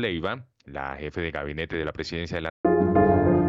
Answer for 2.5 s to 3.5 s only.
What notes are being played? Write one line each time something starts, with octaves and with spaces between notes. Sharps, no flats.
F3 F4 G#4
G2
G1 F4 G#4
G1
F3